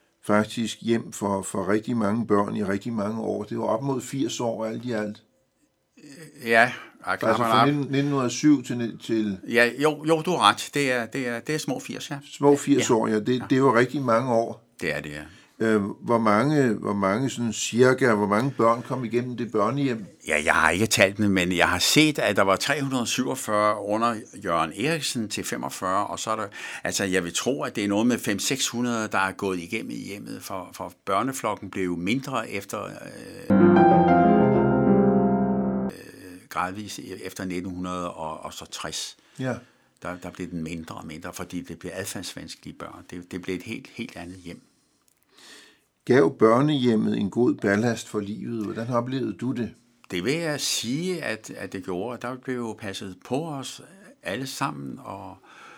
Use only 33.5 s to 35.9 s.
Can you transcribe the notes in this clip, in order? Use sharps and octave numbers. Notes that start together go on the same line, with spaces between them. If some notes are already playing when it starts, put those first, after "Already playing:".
Already playing: G#1 G2 C4
F3
E3 G5
F2
C4 F5
G#3
C3
C#2
C4
G3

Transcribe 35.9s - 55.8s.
gradvis efter 1960. Ja. Der, der blev den mindre og mindre, fordi det blev adfærdsvanskelige børn. Det, det blev et helt, helt andet hjem. Gav børnehjemmet en god ballast for livet? Hvordan oplevede du det? Det vil jeg sige, at, at det gjorde. Der blev jo passet på os alle sammen, og,